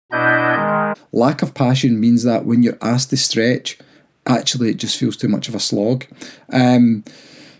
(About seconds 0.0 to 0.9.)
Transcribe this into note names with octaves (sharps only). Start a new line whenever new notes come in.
B2 B3 D4 E4 D#5 G6
D#3 G#3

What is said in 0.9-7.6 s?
Lack of passion means that when you're asked to stretch, actually it just feels too much of a slog. Um,